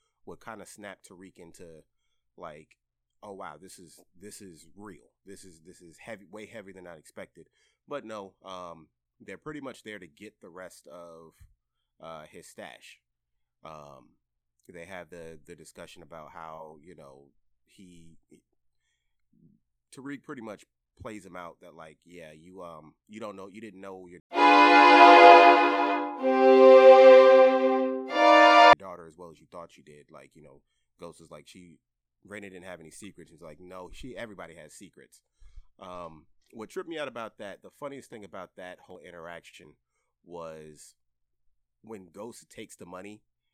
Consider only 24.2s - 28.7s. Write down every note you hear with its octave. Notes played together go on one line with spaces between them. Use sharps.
D4 F4 G#4 B4
C4 G4 C5
D#4 B4 D5 F5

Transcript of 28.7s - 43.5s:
daughter as well as you thought you did like you know Ghost is like she Raina didn't have any secrets he's like no she everybody has secrets um what tripped me out about that the funniest thing about that whole interaction was when Ghost takes the money